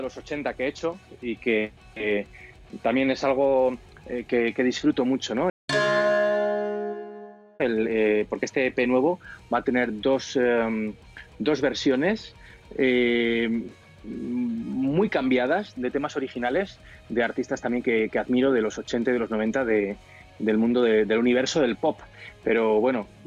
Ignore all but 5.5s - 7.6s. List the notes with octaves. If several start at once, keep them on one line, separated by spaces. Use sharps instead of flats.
G#3 F4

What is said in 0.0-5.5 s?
los 80 que he hecho y que también es algo que, que, disfruto mucho, ¿no?